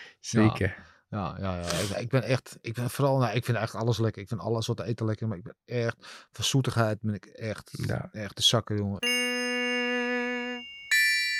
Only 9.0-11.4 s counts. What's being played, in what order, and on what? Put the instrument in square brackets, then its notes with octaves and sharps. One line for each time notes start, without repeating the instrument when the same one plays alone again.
[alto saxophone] B3 [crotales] C#7 F7
[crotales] A6 B6 D7